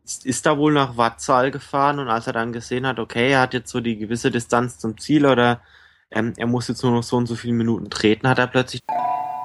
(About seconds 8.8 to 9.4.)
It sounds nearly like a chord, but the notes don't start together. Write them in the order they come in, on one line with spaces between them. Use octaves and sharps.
A5 F#5 F5 B5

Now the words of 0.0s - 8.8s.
ist, ist da wohl nach Wattzahl gefahren und als er dann gesehen hat, okay, er hat jetzt so die gewisse Distanz zum Ziel oder ähm, er muss jetzt nur noch so und so viele Minuten treten, hat er plötzlich